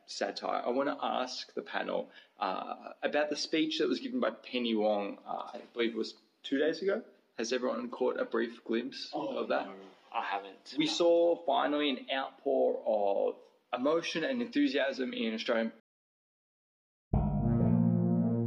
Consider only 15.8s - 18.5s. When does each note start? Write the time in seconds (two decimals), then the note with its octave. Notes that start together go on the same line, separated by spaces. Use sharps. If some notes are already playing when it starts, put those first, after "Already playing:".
17.13 G1 G#3
17.39 A#2
17.60 F3 A3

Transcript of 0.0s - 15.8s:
satire, I want to ask the panel uh, about the speech that was given by Penny Wong, uh, I believe it was two days ago. Has everyone caught a brief glimpse of that? No, I haven't. We saw finally an outpour of emotion and enthusiasm in Australian